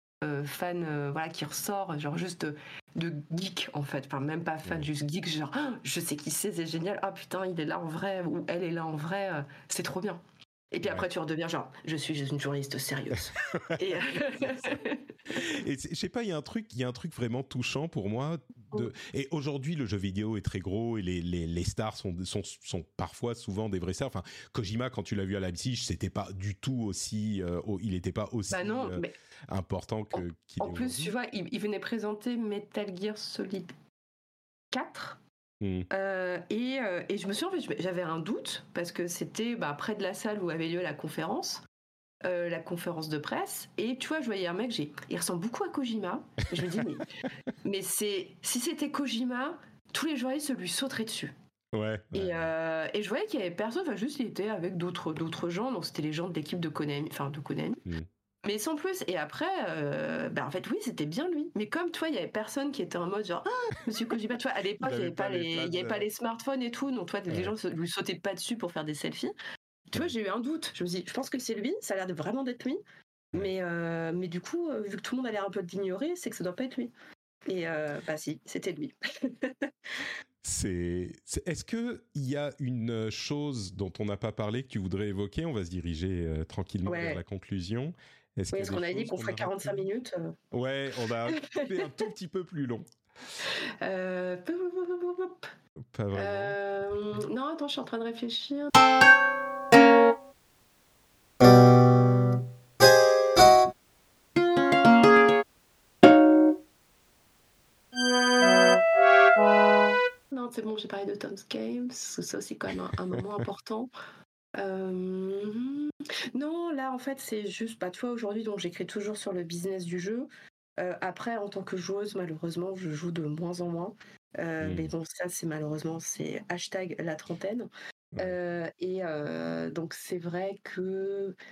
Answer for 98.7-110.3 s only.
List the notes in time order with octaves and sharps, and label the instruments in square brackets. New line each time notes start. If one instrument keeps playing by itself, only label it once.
[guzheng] C4 [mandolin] A4 E6
[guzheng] C#5 [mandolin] G6
[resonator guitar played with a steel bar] A#3 C#4
[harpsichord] B2 G3
G4 G#4 C5 D#5 G#5
E4 F#4 D#5
[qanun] F4
C#4
F5
A#3
G#4
D6
C#5
[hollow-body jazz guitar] D#4 F#4 C#5 F5
[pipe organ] B3 G6
[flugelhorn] F#3 [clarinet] E5
[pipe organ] G4 C#5 [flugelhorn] F5
[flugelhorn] G#3 [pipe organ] B4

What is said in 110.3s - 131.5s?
Non, c'est bon, j'ai parlé de Tom's Games. Ça aussi, quand même, un, un moment important. Euh, non, là, en fait, c'est juste, bah, tu vois, aujourd'hui, donc j'écris toujours sur le business du jeu. Euh, après, en tant que joueuse, malheureusement, je joue de moins en moins. Euh, Mm. Mais bon, ça, c'est malheureusement, c'est hashtag la trentaine. Et donc, c'est vrai que